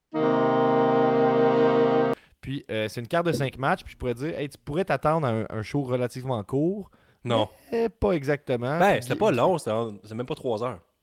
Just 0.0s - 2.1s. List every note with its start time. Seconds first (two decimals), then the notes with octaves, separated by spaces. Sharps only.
0.14 C3 D#3 A#3 D#4